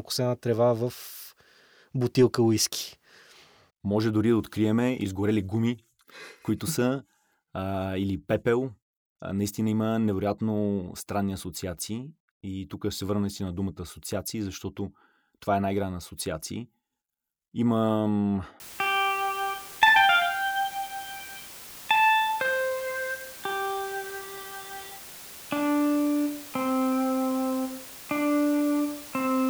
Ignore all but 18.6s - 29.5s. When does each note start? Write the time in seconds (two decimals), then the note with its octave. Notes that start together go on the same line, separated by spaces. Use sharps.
18.80 G4
19.83 A5
19.96 G5
20.09 F5
20.22 G5
21.91 A5
22.41 C5
23.45 G4
25.52 D4
26.55 C4
28.11 D4
29.15 C4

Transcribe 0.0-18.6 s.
окосена трева в бутилка уиски? Може дори да откриеме изгорели гуми, които са а, или пепел. А, наистина има невероятно странни асоциации. И тук се върна си на думата асоциации, защото това е най-грана на асоциации– Имам